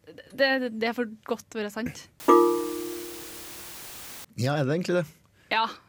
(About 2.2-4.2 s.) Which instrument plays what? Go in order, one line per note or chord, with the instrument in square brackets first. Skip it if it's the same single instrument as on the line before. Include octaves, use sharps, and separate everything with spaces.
[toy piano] D#4 F4 A#4 D6